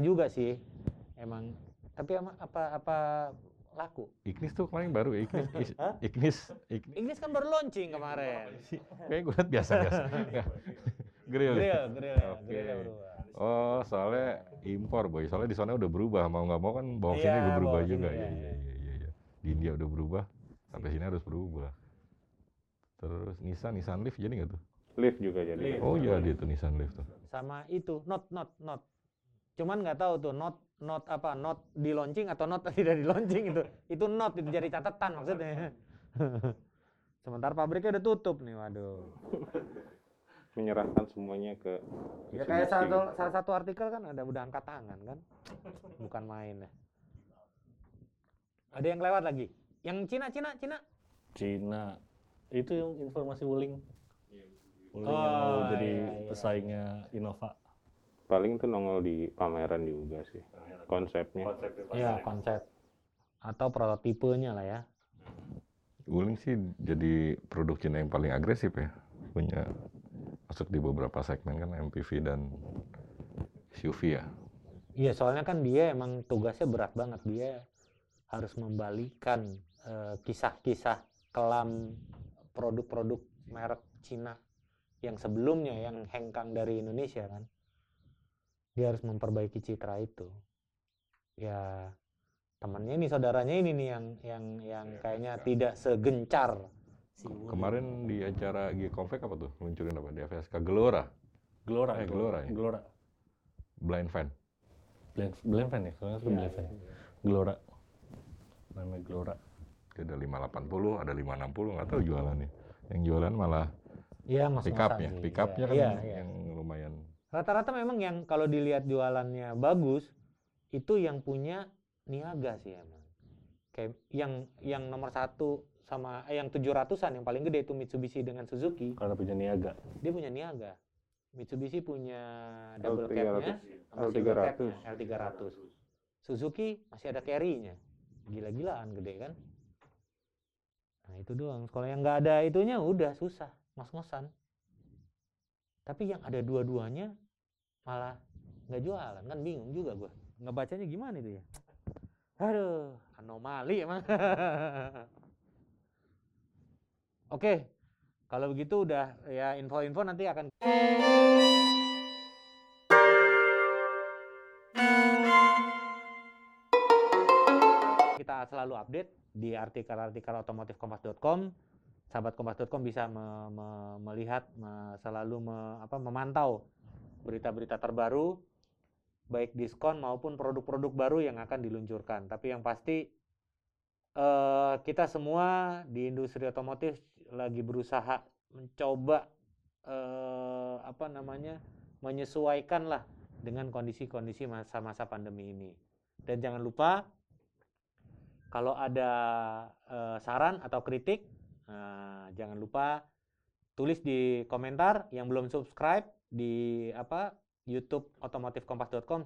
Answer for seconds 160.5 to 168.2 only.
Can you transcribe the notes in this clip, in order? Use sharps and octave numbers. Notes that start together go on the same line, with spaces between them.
A#3 B3
C4 D5
B5
G4 A#4 C5 D5
A#3 B3 F#5
F5 C6
B4
A#4
F#3
C5
C#4
A4
G#3
F#5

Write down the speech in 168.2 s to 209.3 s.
kita selalu update di artikel-artikel otomotifkompas.com sahabat kompas.com bisa me- me- melihat me- selalu me- apa, memantau berita-berita terbaru baik diskon maupun produk-produk baru yang akan diluncurkan. Tapi yang pasti eh, kita semua di industri otomotif lagi berusaha mencoba eh, apa namanya menyesuaikan lah dengan kondisi-kondisi masa-masa pandemi ini. Dan jangan lupa kalau ada eh, saran atau kritik nah, jangan lupa tulis di komentar. Yang belum subscribe di apa YouTube otomotifkompas.com